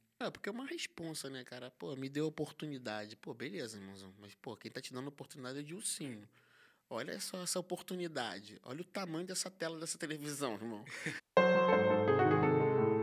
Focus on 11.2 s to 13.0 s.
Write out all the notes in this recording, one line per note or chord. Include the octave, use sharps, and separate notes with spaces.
F#3 C5
F#3
A4
G#2 C5
G#2 A4
C3 G#4
F#4
D#3
G#4
C3 A4
G#3
A2